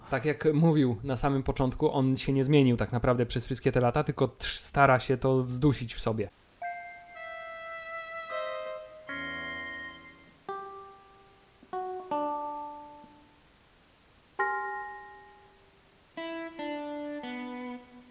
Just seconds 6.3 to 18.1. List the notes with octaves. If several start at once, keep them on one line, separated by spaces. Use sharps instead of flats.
F5 G6 C7
E5
C5 D#5 D#6 E6
E2 C#4 C6 A#6
G4
F#4
D4
G4 G#5 C6 F6 A#6
E4
D4
B3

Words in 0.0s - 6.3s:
tak jak mówił na samym początku, on się nie zmienił tak naprawdę przez wszystkie te lata, tylko stara się to zdusić w sobie.